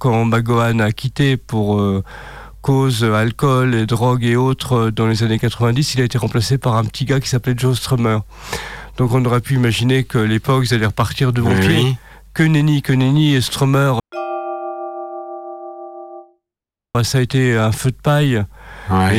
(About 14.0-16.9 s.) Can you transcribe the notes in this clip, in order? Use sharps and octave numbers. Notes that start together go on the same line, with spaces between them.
F4 D#5 E5 G5 D6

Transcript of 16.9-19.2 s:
ça a été un feu de paille. Ouais.